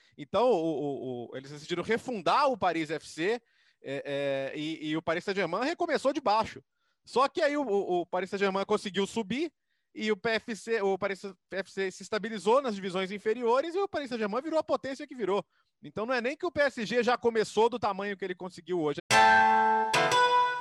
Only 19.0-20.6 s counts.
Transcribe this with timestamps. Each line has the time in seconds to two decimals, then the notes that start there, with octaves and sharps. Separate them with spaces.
19.11 A3 C5 G5 A5
19.94 D3 E3 B3 F4
20.12 B4